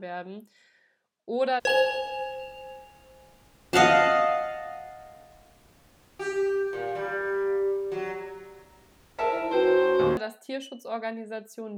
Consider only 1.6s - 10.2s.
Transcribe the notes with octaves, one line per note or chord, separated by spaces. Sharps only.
C5 G#5 F7
D#5 F5 F#5 A5
G4
A#2
G3
F#3
A#4 C5 E5 A5
E4
F#2 F#4 B4 C5 G5
D#2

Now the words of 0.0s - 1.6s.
werden. Oder